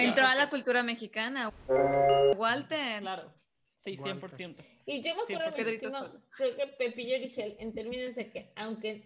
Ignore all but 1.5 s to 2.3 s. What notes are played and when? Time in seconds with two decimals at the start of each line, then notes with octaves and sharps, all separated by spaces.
1.68 C3
1.76 C#3 F5
1.93 F5
2.09 G#4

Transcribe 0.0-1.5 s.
entró a la cultura mexicana,